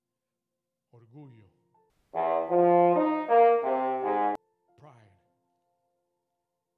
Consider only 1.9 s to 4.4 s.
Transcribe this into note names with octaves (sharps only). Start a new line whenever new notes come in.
E2
F3
D#4
A#3
C3
G#2